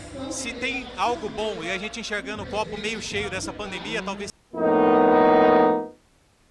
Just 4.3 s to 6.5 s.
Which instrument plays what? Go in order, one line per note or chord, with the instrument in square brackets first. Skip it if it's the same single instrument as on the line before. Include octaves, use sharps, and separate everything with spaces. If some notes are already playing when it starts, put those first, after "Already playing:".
[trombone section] F2 A2 A#3 B3 D#4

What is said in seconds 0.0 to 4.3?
se tem algo bom e a gente enxergando o copo meio cheio dessa pandemia, talvez